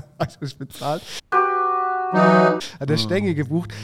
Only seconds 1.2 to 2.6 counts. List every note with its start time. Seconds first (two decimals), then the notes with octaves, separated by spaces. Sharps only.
1.32 F#4 G4 B4
2.14 E3 F#3 D#4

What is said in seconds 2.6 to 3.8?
Hat der Stänge gebucht.